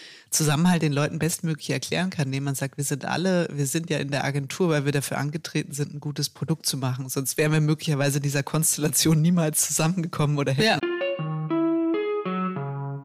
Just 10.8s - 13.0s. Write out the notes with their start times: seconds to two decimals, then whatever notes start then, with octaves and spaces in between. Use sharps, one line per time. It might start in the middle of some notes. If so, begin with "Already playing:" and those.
10.83 F4
11.01 C#5
11.19 D#3
11.50 E4
11.94 G#4
12.25 F#3
12.56 C#3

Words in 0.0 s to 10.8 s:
Zusammenhalt den Leuten bestmöglich erklären kann, indem man sagt, wir sind alle, wir sind ja in der Agentur, weil wir dafür angetreten sind, ein gutes Produkt zu machen. Sonst wären wir möglicherweise in dieser Konstellation niemals zusammengekommen oder hätten ja.